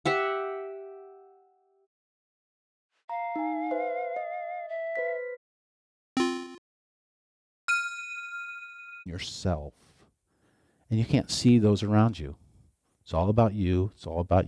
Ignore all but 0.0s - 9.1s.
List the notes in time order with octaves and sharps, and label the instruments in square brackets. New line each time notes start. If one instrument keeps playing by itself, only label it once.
[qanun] G4 E5 F#5
[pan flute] F5 [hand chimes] A#5
[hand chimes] D#4 G#5
B4 C5 E5
D#5
[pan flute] E5
[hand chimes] B4 C5 B6
[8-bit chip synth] C4 F4
[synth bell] F6 D#7